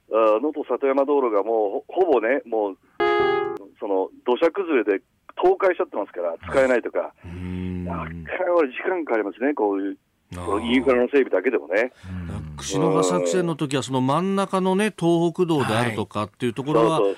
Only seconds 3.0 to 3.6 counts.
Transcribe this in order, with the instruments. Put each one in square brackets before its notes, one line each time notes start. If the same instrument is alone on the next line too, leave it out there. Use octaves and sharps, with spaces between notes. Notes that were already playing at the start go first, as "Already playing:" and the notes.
Already playing: [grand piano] F4 [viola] G#4
[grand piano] G4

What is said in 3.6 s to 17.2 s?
その土砂崩れで倒壊しちゃってますから、使えないとか、なかなか時間かかりますね、こういう。インフラの整備だけでもね。串の葉作戦の時はその真ん中のね、東北道であるとかっていうところは